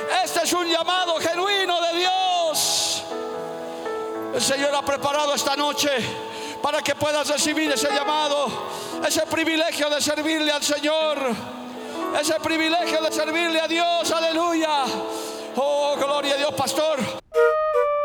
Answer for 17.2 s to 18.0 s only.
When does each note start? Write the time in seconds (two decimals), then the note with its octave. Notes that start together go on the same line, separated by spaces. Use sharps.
17.35 A#4 D#5
17.74 B4 D5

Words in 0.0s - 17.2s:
Este es un llamado genuino de Dios. El Señor ha preparado esta noche para que puedas recibir ese llamado, ese privilegio de servirle al Señor, ese privilegio de servirle a Dios, aleluya. Oh, gloria a Dios, pastor.